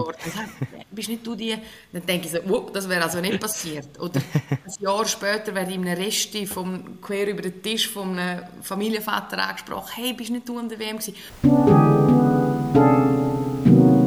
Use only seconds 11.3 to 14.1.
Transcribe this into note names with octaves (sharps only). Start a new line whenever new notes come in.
C#3 B3 C#4 D4
D3 E3 G#3 G4 G#4
B3
C3 C#4 D4 G#4 A4 F5
C3 D#3 F#3 A#3 B3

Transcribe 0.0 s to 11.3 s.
worden. bist nicht du die? Dann denke ich so, wow, das wäre also nicht passiert. Oder ein Jahr später werde ich in einem Resti vom, quer über den Tisch von einem Familienvater angesprochen, hey, bist nicht du an der WM gewesen?